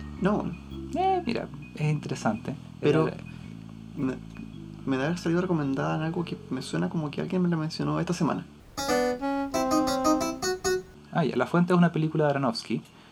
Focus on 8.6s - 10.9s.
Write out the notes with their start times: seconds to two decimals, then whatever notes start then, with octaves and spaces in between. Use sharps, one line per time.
8.78 C#4
8.89 B3 D4
9.22 C#4
9.54 C4 E4
9.71 D#4
9.87 C#4
10.05 D#4
10.21 E4
10.43 F#4
10.65 F#4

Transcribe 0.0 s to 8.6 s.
no, Eh, mira, es interesante. Pero- Eh, me, debe haber salido recomendada en algo que me suena como que alguien me la mencionó esta semana.